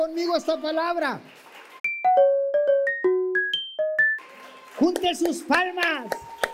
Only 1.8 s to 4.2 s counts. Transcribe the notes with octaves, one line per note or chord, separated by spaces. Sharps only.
D7
F#5
C#5
D5
C#5
A#6
F#4
G#6
G7
D#5
A6